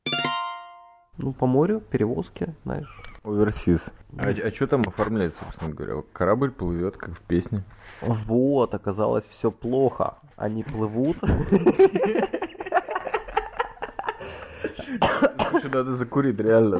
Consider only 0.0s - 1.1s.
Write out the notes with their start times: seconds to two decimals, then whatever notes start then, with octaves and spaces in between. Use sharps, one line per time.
0.06 D6
0.12 F5
0.18 A#5
0.24 C6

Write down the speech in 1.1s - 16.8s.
Ну, по морю, перевозки, знаешь. Оверсиз. А, а что там оформляется, собственно говоря? Корабль плывет, как в песне. Вот, оказалось все плохо. Они плывут. Слушай, надо закурить, реально.